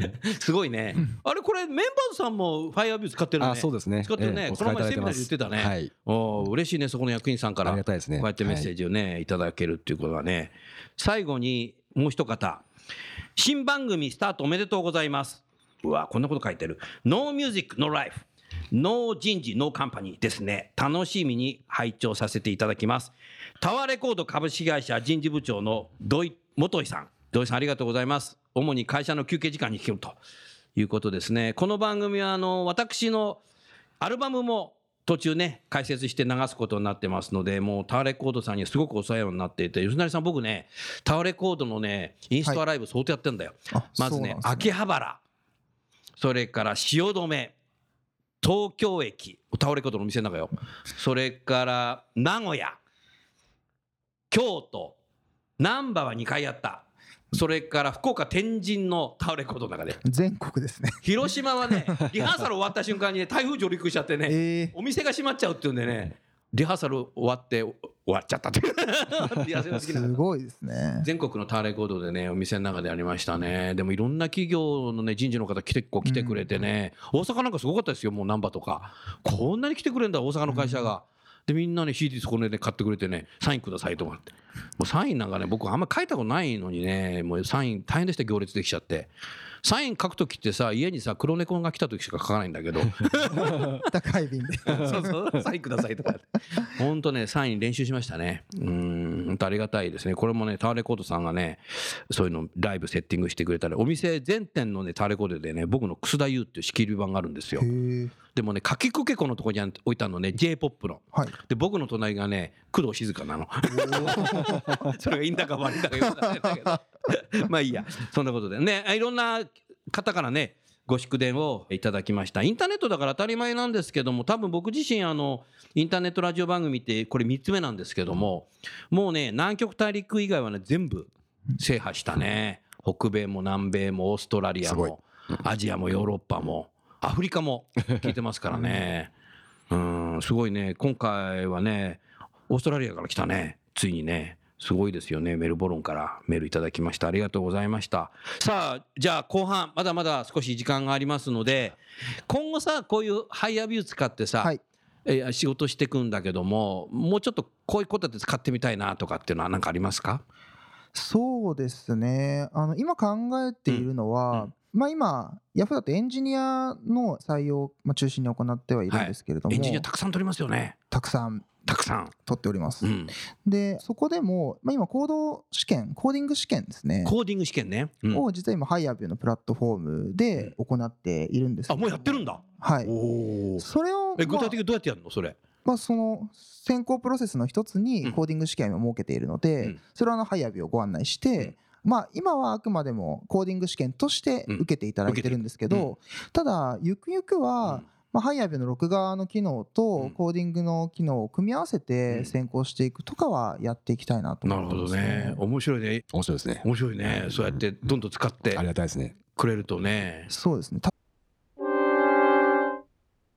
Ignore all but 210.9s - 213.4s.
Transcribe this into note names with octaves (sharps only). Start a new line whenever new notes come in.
C#4 D4 G4 C5